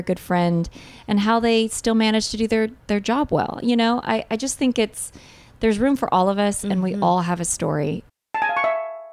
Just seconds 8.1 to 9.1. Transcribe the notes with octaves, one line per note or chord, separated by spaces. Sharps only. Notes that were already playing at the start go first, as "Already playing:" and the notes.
A5
G#5
F5
C#6
E5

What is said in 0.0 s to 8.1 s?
a good friend, and how they still manage to do their their job well. You know, I I just think it's. There's room for all of us, and we all have a story.